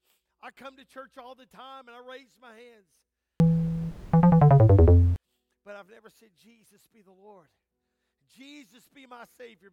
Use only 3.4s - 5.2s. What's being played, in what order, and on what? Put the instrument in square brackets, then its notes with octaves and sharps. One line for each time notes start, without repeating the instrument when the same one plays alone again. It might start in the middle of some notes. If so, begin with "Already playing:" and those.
Already playing: [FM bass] E3
E3
F3
E3
D3
C#3
A2
G2
E2
F2